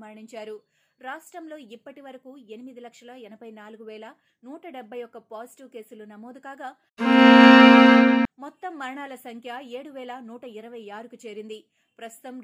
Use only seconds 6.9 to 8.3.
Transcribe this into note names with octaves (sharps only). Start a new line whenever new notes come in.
A#3 C4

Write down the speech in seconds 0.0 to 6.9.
మరణించారు. రాష్ట్రంలో ఇప్పటి వరకు ఎనిమిది లక్షల ఎనభై నాలుగు వేల నూట డెబ్బై ఒక్క పాజిటివ్ కేసులు నమోదు కాగా